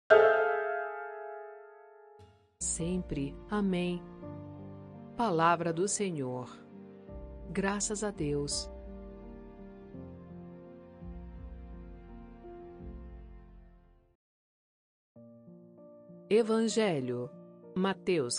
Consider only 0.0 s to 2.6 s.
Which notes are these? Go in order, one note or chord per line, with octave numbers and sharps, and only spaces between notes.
G#4 A4 E5 F5 F6 G6